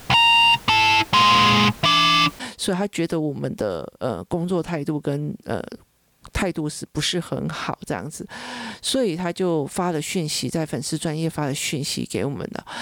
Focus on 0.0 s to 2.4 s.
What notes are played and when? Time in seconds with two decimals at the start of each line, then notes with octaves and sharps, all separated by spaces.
0.10 C2 A#5
0.69 E4 A5
1.13 A#2 G#3
1.84 E3 D4